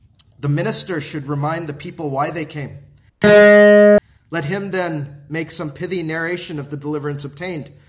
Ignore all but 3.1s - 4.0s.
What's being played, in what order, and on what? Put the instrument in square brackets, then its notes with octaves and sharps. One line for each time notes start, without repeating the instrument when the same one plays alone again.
[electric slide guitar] G#3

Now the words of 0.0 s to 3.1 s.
the minister should remind the people why they came.